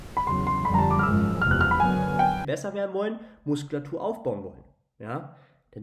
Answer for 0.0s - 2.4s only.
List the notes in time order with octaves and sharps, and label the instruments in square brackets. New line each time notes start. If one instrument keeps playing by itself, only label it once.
[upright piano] B5
[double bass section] E2 C#3 F#3 [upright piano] C6
[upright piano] C6
[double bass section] F2 D3 G3 [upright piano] B5
[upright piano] A#5
A5
D6
F6
[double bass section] G#1 F#2 C#3 F3 G#3 [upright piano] E6
[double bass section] F#1 E2 C3 F3 [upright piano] F6
[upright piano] F#6
F6
B5
[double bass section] F#2 D3 F#3 B3 [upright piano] G#5
[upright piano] G5